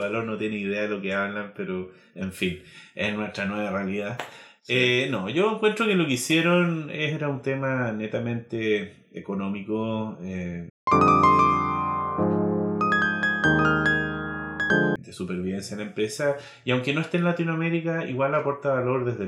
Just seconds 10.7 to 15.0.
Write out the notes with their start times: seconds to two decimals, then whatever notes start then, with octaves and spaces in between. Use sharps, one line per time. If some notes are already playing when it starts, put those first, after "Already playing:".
10.87 C6
10.92 F2 D3 G3 D6
11.01 D#6
11.08 D6
11.23 C6
11.39 D6
12.18 G#2 F3 G#3
12.81 D#6
12.92 G#6
13.02 G6
13.23 G#6
13.44 D#2 D#3 G#3 G6
13.59 D#6
13.65 F6
13.86 G#6
14.60 G#6
14.70 D3 F3 G#3 G6